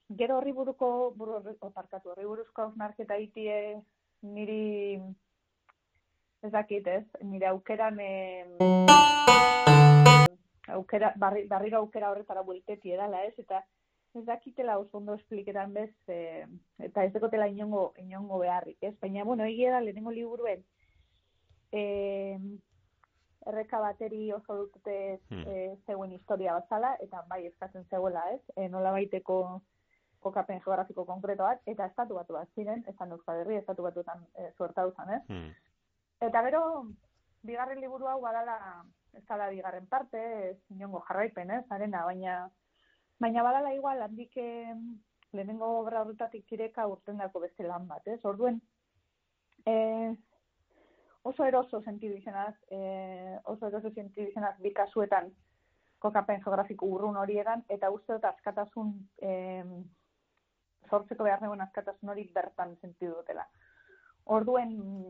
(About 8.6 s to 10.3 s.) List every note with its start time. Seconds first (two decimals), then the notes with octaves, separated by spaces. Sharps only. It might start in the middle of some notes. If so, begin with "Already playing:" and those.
Already playing: F#3
8.88 D4
9.28 B3
9.67 D3
10.06 B3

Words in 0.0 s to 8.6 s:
gero horri buruko, buru, oparkatu, horri buruzko hausnarketa itie niri ez dakit ez, nire aukeran e,